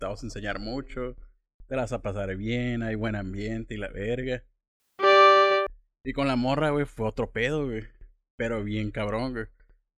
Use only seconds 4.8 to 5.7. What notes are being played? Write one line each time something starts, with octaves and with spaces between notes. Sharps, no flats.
G4 D5